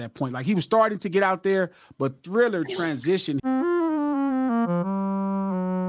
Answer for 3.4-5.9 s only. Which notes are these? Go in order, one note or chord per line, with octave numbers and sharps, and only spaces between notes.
C4
F4
E4
D#4
D4
C#4
C4
A#3
F3
G3
F#3